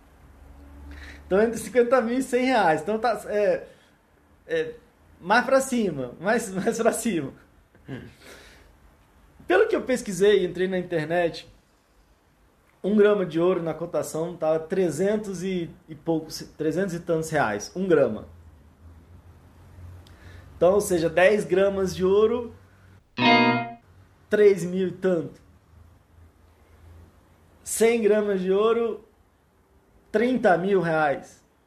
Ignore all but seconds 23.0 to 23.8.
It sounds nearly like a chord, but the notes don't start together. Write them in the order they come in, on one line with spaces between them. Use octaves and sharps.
B2 D#4 A#3